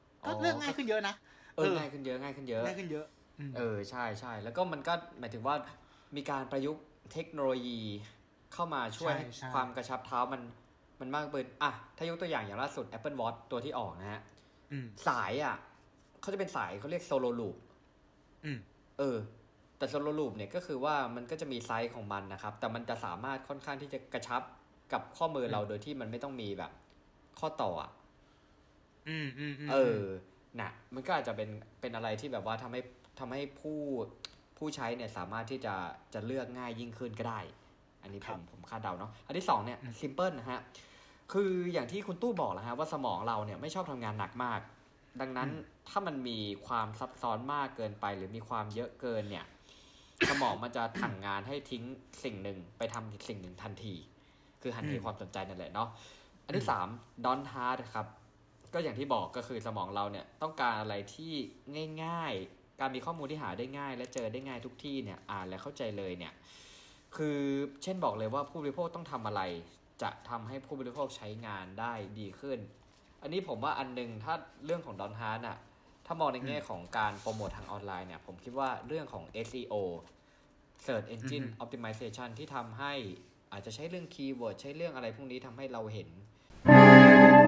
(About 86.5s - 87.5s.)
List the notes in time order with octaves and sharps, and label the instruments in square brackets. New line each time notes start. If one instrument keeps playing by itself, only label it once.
[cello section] C3 G3 G#4 [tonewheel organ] D4 A5